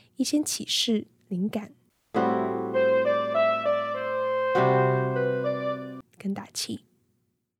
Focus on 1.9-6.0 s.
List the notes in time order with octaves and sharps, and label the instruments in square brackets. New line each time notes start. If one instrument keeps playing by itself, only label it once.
[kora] A2 G3 C4 F#4 [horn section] E4
[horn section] C5
D5
E5
D5
C5
[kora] C3 G3 C4 F#4
[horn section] B4
D5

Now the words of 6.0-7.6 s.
跟打气。